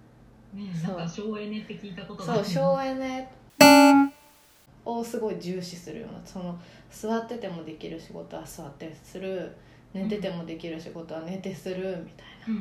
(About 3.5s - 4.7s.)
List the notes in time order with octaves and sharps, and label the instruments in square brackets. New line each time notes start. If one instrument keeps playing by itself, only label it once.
[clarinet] C#4 [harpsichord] D4